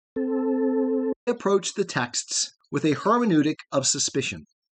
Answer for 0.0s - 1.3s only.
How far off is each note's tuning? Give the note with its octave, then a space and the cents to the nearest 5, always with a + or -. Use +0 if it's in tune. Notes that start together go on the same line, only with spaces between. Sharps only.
C4 +0 A4 -5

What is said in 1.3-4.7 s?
approach the texts with a hermeneutic of suspicion,